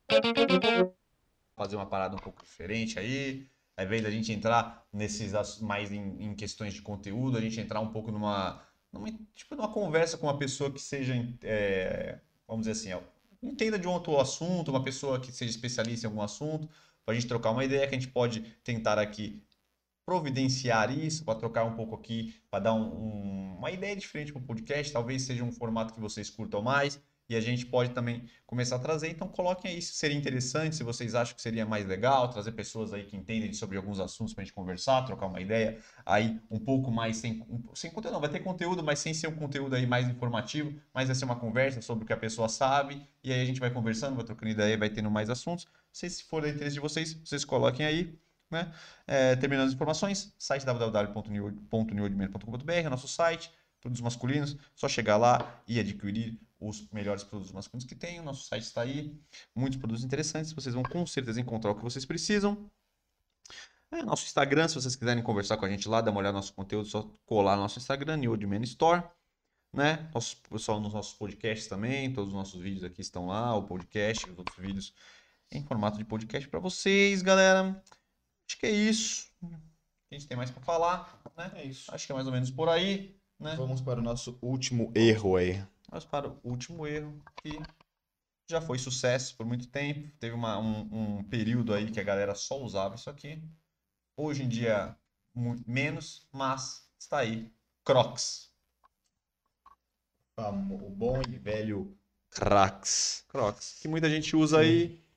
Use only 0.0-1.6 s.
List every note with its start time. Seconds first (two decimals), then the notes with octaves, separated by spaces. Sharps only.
0.12 A3 C#4
0.24 A#3
0.37 A#3 C#4
0.50 F#3 C4
0.63 A3 A#3
0.77 F#3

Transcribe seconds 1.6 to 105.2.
fazer uma parada um pouco diferente aí, ao invés da gente entrar nesses mais em, em questões de conteúdo, a gente entrar um pouco numa, numa tipo numa conversa com uma pessoa que seja, é, vamos dizer assim, entenda de um outro assunto, uma pessoa que seja especialista em algum assunto, para a gente trocar uma ideia que a gente pode tentar aqui providenciar isso, para trocar um pouco aqui, para dar um- um- uma ideia diferente para o podcast, talvez seja um formato que vocês curtam mais, e a gente pode também começar a trazer. Então coloquem aí se seria interessante, se vocês acham que seria mais legal, trazer pessoas aí que entendem sobre alguns assuntos para a gente conversar, trocar uma ideia aí um pouco mais sem, sem conteúdo, não, vai ter conteúdo, mas sem ser um conteúdo aí mais informativo, mas vai ser uma conversa sobre o que a pessoa sabe, e aí a gente vai conversando, vai trocando ideia, vai tendo mais assuntos. Se se for do interesse de vocês, vocês coloquem aí, né? É, terminando as informações, site www.newordman.com.br, é nosso site, produtos masculinos, só chegar lá e adquirir os melhores produtos masculinos que tem. O nosso site está aí, muitos produtos interessantes, vocês vão com certeza encontrar o que vocês precisam. É, nosso Instagram, se vocês quiserem conversar com a gente lá, dar uma olhada no nosso conteúdo, só colar no nosso Instagram, New Man Store. Né? Nosso pessoal nos nossos podcasts também, todos os nossos vídeos aqui estão lá, o podcast, os outros vídeos em formato de podcast para vocês, galera. Acho que é isso. A gente tem mais para falar, né? É isso. Acho que é mais ou menos por aí, né? Vamos para o nosso último erro aí. Mas para o último erro, que já foi sucesso por muito tempo. Teve uma- um, um período aí que a galera só usava isso aqui. Hoje em dia, menos, mas está aí. Crocs. O bom e velho Cracks. Crocs. Que muita gente usa aí